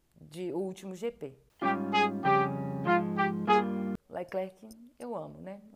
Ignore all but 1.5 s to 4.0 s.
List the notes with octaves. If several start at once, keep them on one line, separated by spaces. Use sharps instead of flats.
G#2 G3 C#4 F4 G4
G#4
F2 C#3 G3 C#4 G4
G#2 F3 G#3 F4
G4
G2 G3 A#3 F4 G#4